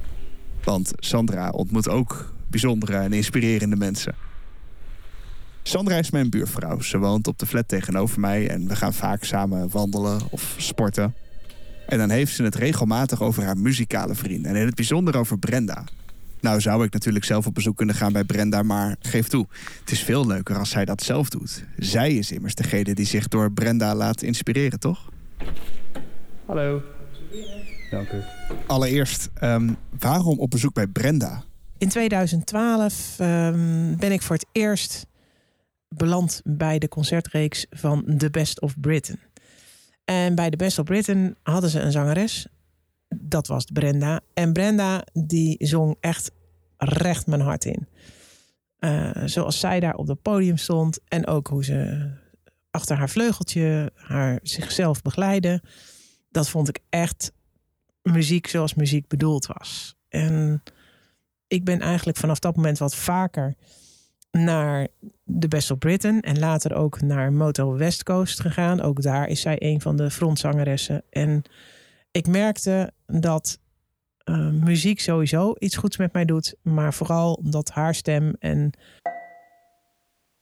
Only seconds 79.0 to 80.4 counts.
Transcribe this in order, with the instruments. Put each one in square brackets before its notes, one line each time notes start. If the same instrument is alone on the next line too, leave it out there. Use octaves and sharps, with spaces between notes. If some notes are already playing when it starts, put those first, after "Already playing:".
[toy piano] F5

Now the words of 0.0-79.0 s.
Want Sandra ontmoet ook bijzondere en inspirerende mensen. Sandra is mijn buurvrouw. Ze woont op de flat tegenover mij en we gaan vaak samen wandelen of sporten. En dan heeft ze het regelmatig over haar muzikale vrienden en in het bijzonder over Brenda. Nou zou ik natuurlijk zelf op bezoek kunnen gaan bij Brenda, maar geef toe, het is veel leuker als zij dat zelf doet. Zij is immers degene die zich door Brenda laat inspireren, toch? Hallo. Dank u. Allereerst, ehm, waarom op bezoek bij Brenda? In 2012 ehm, ben ik voor het eerst beland bij de concertreeks van The Best of Britain. En bij The Best of Britain hadden ze een zangeres. Dat was Brenda. En Brenda die zong echt recht mijn hart in. Uh, zoals zij daar op het podium stond. En ook hoe ze achter haar vleugeltje haar zichzelf begeleidde. Dat vond ik echt muziek zoals muziek bedoeld was. En ik ben eigenlijk vanaf dat moment wat vaker naar de Best of Britain en later ook naar Motel West Coast gegaan. Ook daar is zij een van de frontzangeressen. En ik merkte dat uh, muziek sowieso iets goeds met mij doet, maar vooral dat haar stem en